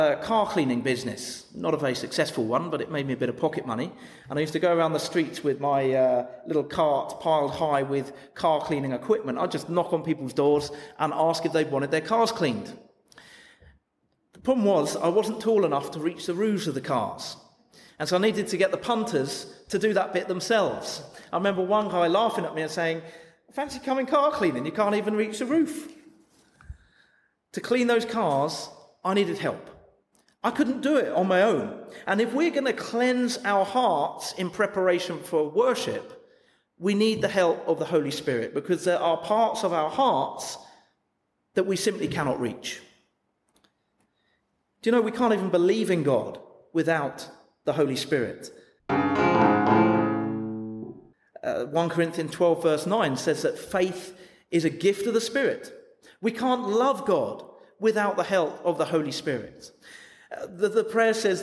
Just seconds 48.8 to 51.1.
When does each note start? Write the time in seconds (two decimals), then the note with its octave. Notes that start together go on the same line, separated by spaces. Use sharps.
48.89 G2 C#3
49.15 F3 G#3
49.35 A2
49.41 G#2 C#3
49.67 A2 F3 G#3
49.93 C#3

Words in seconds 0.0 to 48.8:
a car cleaning business. Not a very successful one, but it made me a bit of pocket money. And I used to go around the streets with my uh, little cart piled high with car cleaning equipment. I'd just knock on people's doors and ask if they wanted their cars cleaned. The problem was, I wasn't tall enough to reach the roofs of the cars. And so I needed to get the punters to do that bit themselves. I remember one guy laughing at me and saying, Fancy coming car cleaning, you can't even reach the roof. To clean those cars, I needed help. I couldn't do it on my own. And if we're going to cleanse our hearts in preparation for worship, we need the help of the Holy Spirit because there are parts of our hearts that we simply cannot reach. Do you know we can't even believe in God without the Holy Spirit?